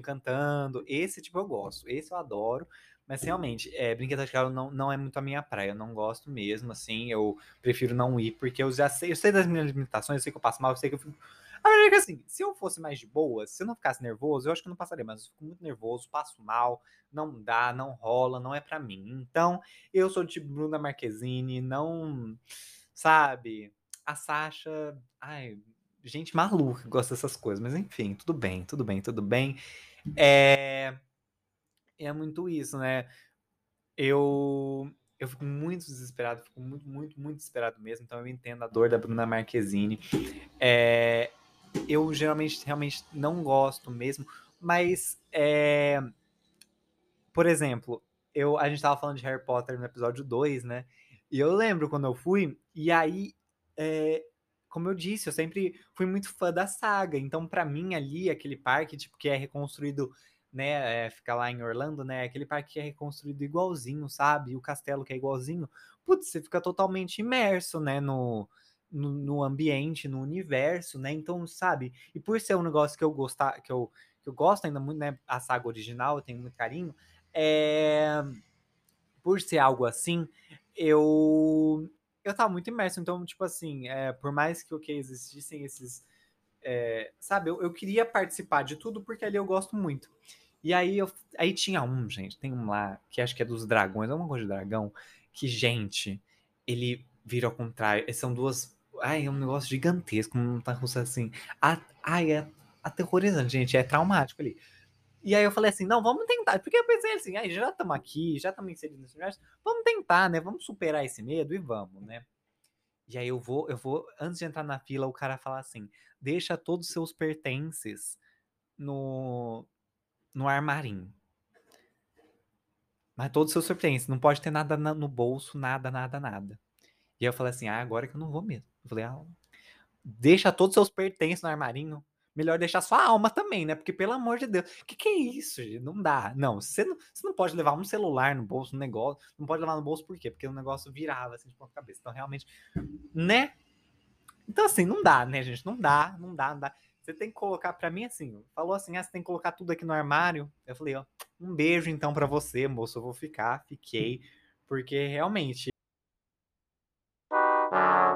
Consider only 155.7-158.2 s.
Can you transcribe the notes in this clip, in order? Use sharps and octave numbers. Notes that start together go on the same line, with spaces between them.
D#4 F#4 G4 B4
F#2 D3 F#3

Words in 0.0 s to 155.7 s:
cantando. Esse tipo eu gosto. Esse eu adoro. Mas realmente, é, brinquedo radical não, não é muito a minha praia. Eu não gosto mesmo, assim. Eu prefiro não ir, porque eu já sei, eu sei das minhas limitações, eu sei que eu passo mal, eu sei que eu fico A verdade é que assim, se eu fosse mais de boa, se eu não ficasse nervoso, eu acho que eu não passaria, mas eu fico muito nervoso, passo mal, não dá, não rola, não é para mim. Então, eu sou tipo Bruna Marquezine, não. Sabe? A Sasha. Ai, gente maluca que gosta dessas coisas, mas enfim, tudo bem, tudo bem, tudo bem. É. É muito isso, né? Eu eu fico muito desesperado, fico muito, muito, muito desesperado mesmo. Então eu entendo a dor da Bruna Marquezine. É, eu geralmente realmente não gosto mesmo, mas é, por exemplo, eu, a gente tava falando de Harry Potter no episódio 2, né? E eu lembro quando eu fui, e aí, é, como eu disse, eu sempre fui muito fã da saga. Então, para mim, ali, aquele parque, tipo, que é reconstruído né, é, fica lá em Orlando, né, aquele parque que é reconstruído igualzinho, sabe? O castelo que é igualzinho. Putz, você fica totalmente imerso, né, no, no, no, ambiente, no universo, né? Então, sabe? E por ser um negócio que eu gostar, que eu, que eu gosto ainda muito, né, a saga original, eu tenho muito carinho, é por ser algo assim, eu eu tava muito imerso, então, tipo assim, é, por mais que, ok, existissem esses é, sabe, eu, eu, queria participar de tudo porque ali eu gosto muito. E aí, eu, aí tinha um, gente, tem um lá, que acho que é dos dragões, é uma coisa de dragão, que, gente, ele vira ao contrário. São duas. Ai, é um negócio gigantesco, não tá assim. A, ai, é aterrorizante, gente, é traumático ali. E aí eu falei assim, não, vamos tentar. Porque eu pensei assim, aí já estamos aqui, já estamos inseridos nesse universo, vamos tentar, né? Vamos superar esse medo e vamos, né? E aí eu vou, eu vou, antes de entrar na fila, o cara fala assim: deixa todos os seus pertences no, no armarinho. Mas todos os seus pertences, não pode ter nada no bolso, nada, nada, nada. E aí eu falei assim: ah, agora que eu não vou mesmo. Eu falei, ah, deixa todos os seus pertences no armarinho melhor deixar sua alma também, né? Porque, pelo amor de Deus, o que, que é isso, gente? Não dá. Não você, não, você não pode levar um celular no bolso, um negócio. Não pode levar no bolso por quê? Porque o negócio virava assim de ponta cabeça. Então, realmente, né? Então, assim, não dá, né, gente? Não dá, não dá, não dá. Você tem que colocar, para mim, assim, falou assim, ah, você tem que colocar tudo aqui no armário. Eu falei, ó, um beijo então para você, moço. Eu vou ficar, fiquei. Porque realmente